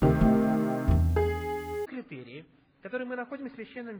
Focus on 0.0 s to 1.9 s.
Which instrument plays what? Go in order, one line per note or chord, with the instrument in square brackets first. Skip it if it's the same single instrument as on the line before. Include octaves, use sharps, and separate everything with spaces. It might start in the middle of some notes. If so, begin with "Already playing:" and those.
[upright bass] D2 [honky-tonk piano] C3 D#3
[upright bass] A3 E4
E2 D4
[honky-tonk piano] G#4